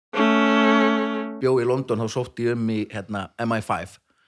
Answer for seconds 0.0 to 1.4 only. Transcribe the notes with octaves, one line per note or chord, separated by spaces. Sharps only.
A3 C#4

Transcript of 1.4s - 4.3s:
bjó í London þá sótti ég um í hérna, MI5